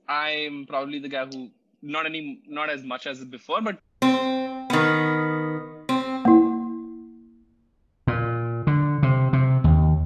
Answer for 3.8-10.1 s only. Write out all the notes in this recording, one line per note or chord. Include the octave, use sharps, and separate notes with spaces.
C4
D#3 B3
C4
A#3 E4
A#2
D3
C3
C3
D#2